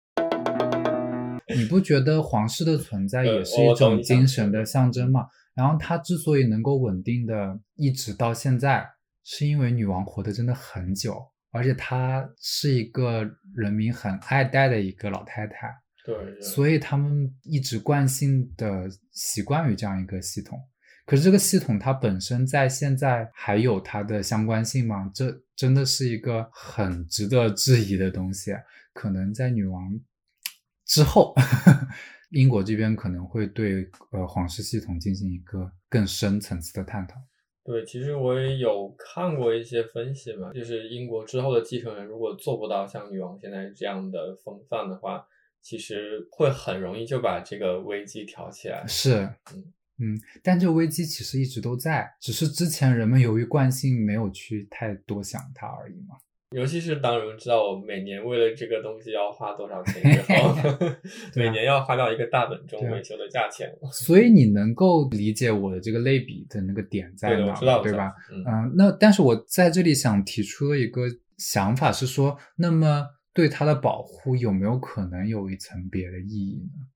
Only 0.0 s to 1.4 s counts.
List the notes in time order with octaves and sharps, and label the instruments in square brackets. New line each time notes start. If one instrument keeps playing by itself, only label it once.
[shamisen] E3 [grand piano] E4
[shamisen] E3
[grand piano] B2
[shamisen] E3
[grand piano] B2 [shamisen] D#3
[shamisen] E3 [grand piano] E4
[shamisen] D#3
[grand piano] B2
B2